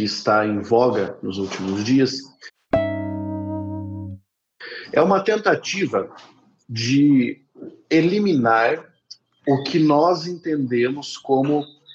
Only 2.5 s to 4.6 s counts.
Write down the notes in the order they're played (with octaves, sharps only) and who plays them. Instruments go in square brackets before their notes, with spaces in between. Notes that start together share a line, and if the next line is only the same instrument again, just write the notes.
[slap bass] G2 C#4 [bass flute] D#4 [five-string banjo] E5